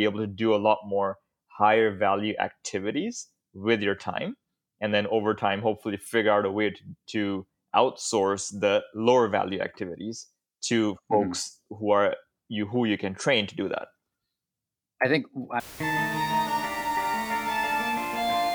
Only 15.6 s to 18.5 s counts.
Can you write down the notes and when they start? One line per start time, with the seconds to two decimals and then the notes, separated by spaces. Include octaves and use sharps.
15.80 D#3 A5
15.97 A3 D#4
16.14 D#3 A#5
16.30 A3 D#4
16.47 D4 A#5
16.63 G4 D5 F5
16.80 D4
16.97 G4 D5 F5
17.14 A3
17.30 D4 A4 D5 F5
17.47 A3 A5
17.63 D4 A4 D5 F5
17.80 A#3
17.96 D4 F4 C5
18.13 A#3 F5
18.30 D4 F4 C5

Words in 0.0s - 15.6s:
able to do a lot more higher value activities with your time. And then over time, hopefully figure out a way to, to outsource the lower value activities to mm-hmm. folks who are you who you can train to do that. I think, I